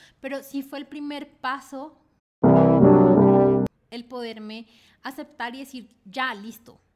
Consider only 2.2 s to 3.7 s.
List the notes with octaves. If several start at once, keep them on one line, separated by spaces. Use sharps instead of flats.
C2 E3
C3 F#3 G3 D4
C2 G3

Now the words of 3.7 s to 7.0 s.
el poderme aceptar y decir, ya, listo,